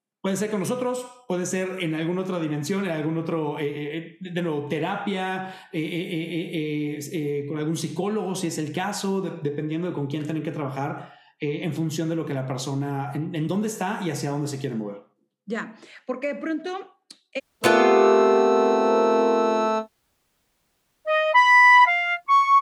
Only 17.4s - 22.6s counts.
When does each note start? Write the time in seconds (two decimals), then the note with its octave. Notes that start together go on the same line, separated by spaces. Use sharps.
17.64 A3 B3 C4 F4 G4 A#4 E6
21.07 D#5
21.34 B5
21.86 F5
22.28 C#6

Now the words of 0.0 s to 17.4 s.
Puede ser con nosotros, puede ser en alguna otra dimensión, en algún otro, eh, eh, de nuevo, terapia, eh, con algún psicólogo, si es el caso, dependiendo de con quién tienen que trabajar, en función de lo que la persona, en, dónde está y hacia dónde se quiere mover. Ya, porque de pronto